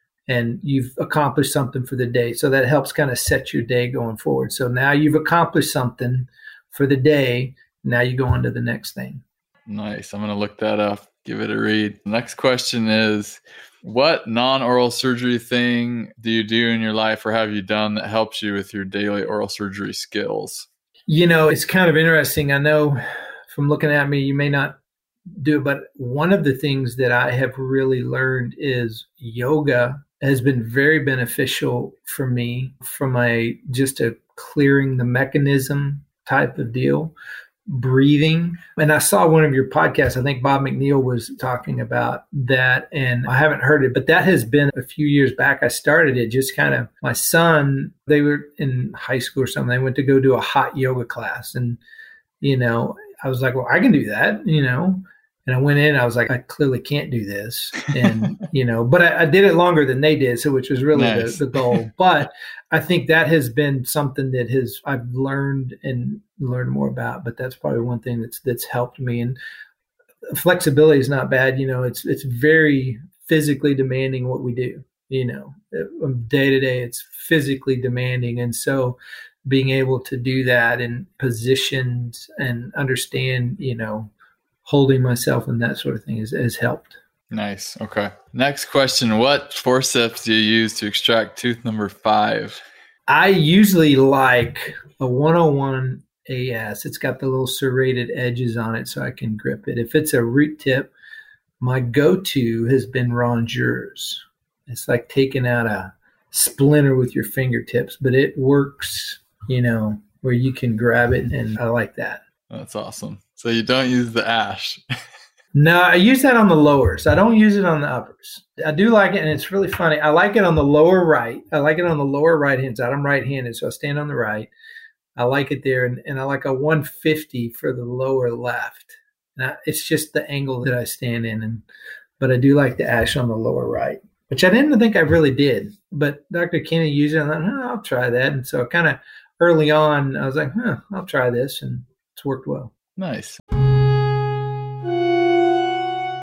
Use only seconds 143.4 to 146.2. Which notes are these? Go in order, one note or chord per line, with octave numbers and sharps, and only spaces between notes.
C3 G#4
F4 F#4 F#5